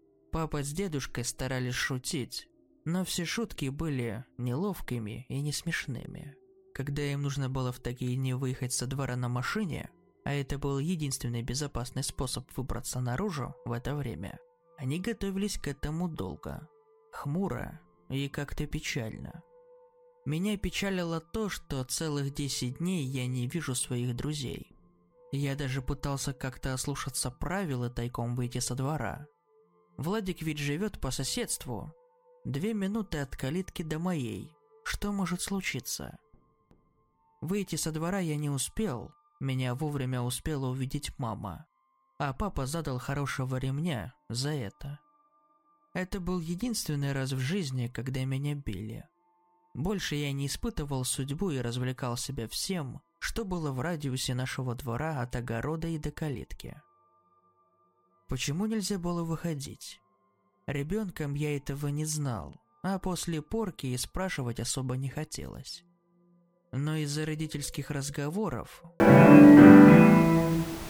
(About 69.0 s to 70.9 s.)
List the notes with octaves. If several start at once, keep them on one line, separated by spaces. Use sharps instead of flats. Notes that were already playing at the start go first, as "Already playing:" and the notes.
Already playing: A2 G3 C#4 E4 B4
C#3
E3
D3
A2 G3 B3
E3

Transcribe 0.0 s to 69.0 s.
Папа с дедушкой старались шутить, но все шутки были неловкими и не смешными. Когда им нужно было в такие дни выехать со двора на машине, а это был единственный безопасный способ выбраться наружу в это время, они готовились к этому долго, хмуро и как-то печально. Меня печалило то, что целых 10 дней я не вижу своих друзей. Я даже пытался как-то ослушаться правил и тайком выйти со двора. Владик ведь живет по соседству. Две минуты от калитки до моей. Что может случиться? Выйти со двора я не успел. Меня вовремя успела увидеть мама. А папа задал хорошего ремня за это. Это был единственный раз в жизни, когда меня били. Больше я не испытывал судьбу и развлекал себя всем, что было в радиусе нашего двора от огорода и до калитки. Почему нельзя было выходить? Ребенком я этого не знал, а после порки и спрашивать особо не хотелось. Но из-за родительских разговоров,